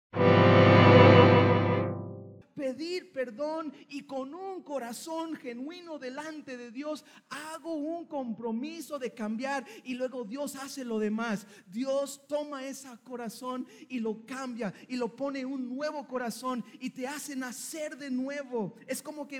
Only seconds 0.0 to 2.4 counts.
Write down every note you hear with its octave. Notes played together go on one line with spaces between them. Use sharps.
G#2 C3 E3 F3 G3 B3